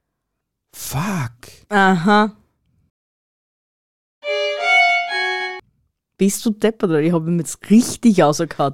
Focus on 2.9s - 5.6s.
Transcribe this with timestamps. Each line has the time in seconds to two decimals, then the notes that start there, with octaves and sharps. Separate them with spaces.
4.24 G#4 D5
4.59 F5 F#5
5.09 F#4 G#5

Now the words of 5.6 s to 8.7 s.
Bist du deppert, oder? Ich habe ihn jetzt richtig rausgehauen.